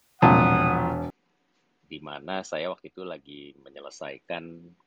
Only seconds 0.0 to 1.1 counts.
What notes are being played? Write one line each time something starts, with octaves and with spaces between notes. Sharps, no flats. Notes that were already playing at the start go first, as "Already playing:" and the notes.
E1 C2 A#2 F3 F4 F#5 A5 D#6